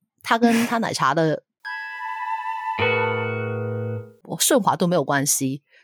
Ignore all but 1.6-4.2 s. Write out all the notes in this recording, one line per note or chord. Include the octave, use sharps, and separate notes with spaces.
A5 B5 G6 G#6
A2 F#4 G#4 A#4 B4